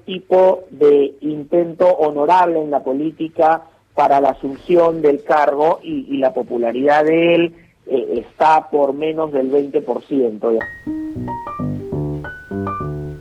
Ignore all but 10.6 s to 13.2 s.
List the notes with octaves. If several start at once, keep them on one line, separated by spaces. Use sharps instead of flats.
A#6
D#4
B1
A#5
D6
G1
G4
D2
F#6
G2
D6
D2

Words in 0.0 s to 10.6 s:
tipo de intento honorable en la política para la asunción del cargo y, la popularidad de él eh, está por menos del 20% de